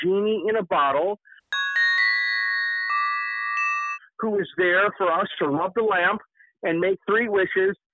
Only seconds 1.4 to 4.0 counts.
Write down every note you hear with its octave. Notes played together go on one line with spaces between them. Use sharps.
C#6 F#6 G#6
A#6
B6
D6 F#6
E7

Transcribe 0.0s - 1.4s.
genie in a bottle